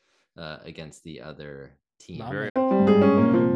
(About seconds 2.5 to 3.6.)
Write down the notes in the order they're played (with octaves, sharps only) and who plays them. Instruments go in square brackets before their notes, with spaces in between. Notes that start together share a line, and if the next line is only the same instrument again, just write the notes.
[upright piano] C4
G3
[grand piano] G2
[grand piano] G#2 [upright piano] G#4
[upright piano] C#4
[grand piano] A#2 [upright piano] A#3
[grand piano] C3
[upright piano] F3
[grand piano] C3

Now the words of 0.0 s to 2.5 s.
uh, against the other team. Not Very